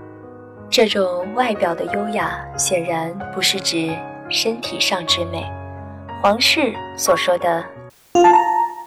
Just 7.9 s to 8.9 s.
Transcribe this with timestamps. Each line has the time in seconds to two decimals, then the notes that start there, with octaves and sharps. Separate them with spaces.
8.15 F4
8.24 A5
8.33 A#5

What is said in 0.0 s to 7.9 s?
这种外表的优雅，显然不是指身体上之美。皇室所说的